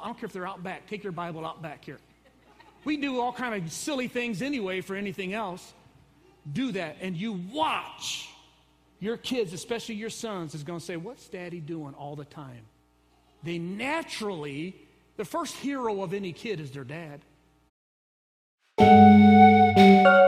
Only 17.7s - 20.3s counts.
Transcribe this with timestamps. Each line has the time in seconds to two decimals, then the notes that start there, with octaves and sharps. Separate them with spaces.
18.78 G2 G#3 A4 F#5
19.76 G3 F#5
20.05 C#5 F6 F#6